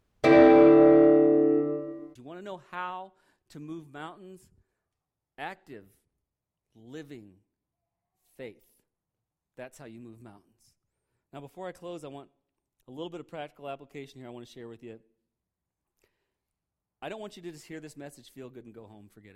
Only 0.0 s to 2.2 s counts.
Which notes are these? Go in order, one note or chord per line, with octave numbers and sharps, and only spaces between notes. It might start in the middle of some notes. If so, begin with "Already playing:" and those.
D3 C4 E4